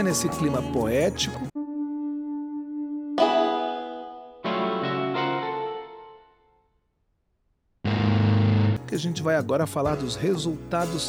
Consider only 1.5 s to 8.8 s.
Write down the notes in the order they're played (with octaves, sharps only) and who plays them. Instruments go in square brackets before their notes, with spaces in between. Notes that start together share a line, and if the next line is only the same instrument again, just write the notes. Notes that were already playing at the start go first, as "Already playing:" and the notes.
[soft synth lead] D4
[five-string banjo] B3 E4 G#4
[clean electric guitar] F#3 G3 A3 C#4 E4 F4
C#3 F#4 E5
F4 A#4 C5 D#5 F#5
A4
[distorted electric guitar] G#2 A#3